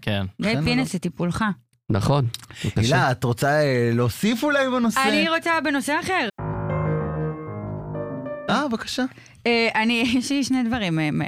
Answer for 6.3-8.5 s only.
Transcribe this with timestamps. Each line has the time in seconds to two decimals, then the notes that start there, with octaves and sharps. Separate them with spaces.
6.38 G#1
6.53 G#1
6.69 D#2 C5
6.85 D#3
7.00 D#2
7.16 D#3
7.31 D#3
7.47 G#2
7.62 G#1
7.79 G#1
7.94 D#3 D5
8.10 C3
8.26 D5